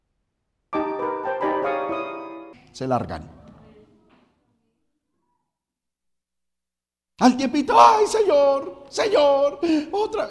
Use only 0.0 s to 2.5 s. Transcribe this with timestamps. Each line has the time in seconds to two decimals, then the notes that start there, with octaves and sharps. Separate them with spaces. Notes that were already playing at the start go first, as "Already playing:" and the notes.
0.73 D#4 G4 D#5 A5 D6
0.99 A#4 B4
1.24 C5 G5 A5
1.41 D#4 G4 D5 G#5 A#5 B5
1.62 G#4 C#5 D5 F5 C#6 D#6
1.89 E4 C#5 D#6